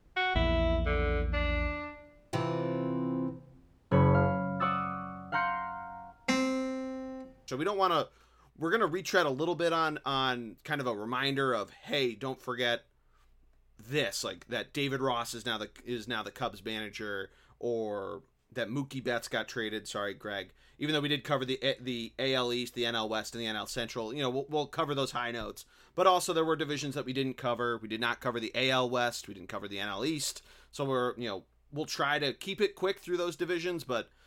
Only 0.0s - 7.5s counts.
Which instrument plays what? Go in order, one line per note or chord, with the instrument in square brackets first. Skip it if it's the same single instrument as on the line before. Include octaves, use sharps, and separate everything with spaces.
[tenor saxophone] F#4
[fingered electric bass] A#1 E2 [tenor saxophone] E4
[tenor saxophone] D3
D4
[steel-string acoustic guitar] C3 E3 C4 F4
[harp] F#1 C#5 B5
F5
D5 F#5 C#6 D#6 E6 A6
F5 F#5 A#5 C6 G6 C#7
[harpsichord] C4